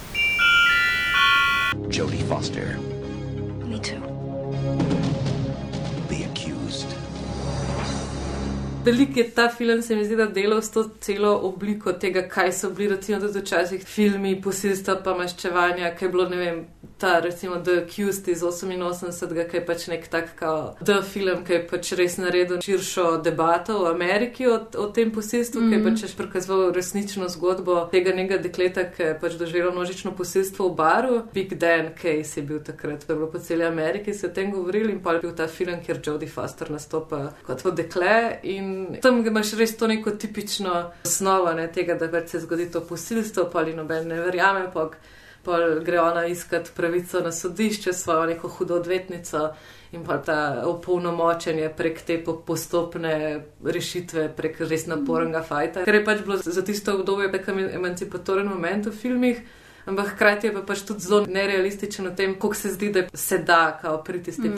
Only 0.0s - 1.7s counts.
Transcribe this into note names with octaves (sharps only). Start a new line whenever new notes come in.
D7 F7
F6 F#6 D7 E7 F#7
A6 B6
C#6 F6 F#6 D#7 G7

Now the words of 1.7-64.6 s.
Jodie Foster, Me too. Velik je ta film, se mi zdi, da delal s to celo obliko tega, kaj so bili, recimo, tudi včasih filmi, posilstva, pa maščevanja, kaj je bilo, ne vem, ta, recimo, The Accused iz 88, ki je pač nek tak, kao, The film, ki je pač res naredil širšo debato v Ameriki o, o tem posilstvu, mm -hmm. ki je Mhm. pač prikazoval resnično zgodbo tega nekega dekleta, ki je pač doživelo množično posilstvo v baru. Big Dan Case je bil takrat, to je bilo po celi Ameriki, se o tem govorili in pa je bil ta film, kjer Jodie Foster nastopa kot to dekle in tam imaš res to neko tipično osnovo ne, tega, da pač se zgodi to posilstvo, pa ali noben ne verjame, pa pol gre ona iskat pravico na sodišče, svojo neko hudo odvetnico in pa ta opolnomočenje prek te po- postopne rešitve, prek res napornega fajta. Ker je pač bilo za tisto obdobje nekem emancipatoren moment v filmih. Ampak hkrati je pa pač tudi zelo nerealističen v tem, kako se zdi, da se da kao priti iz te Mm.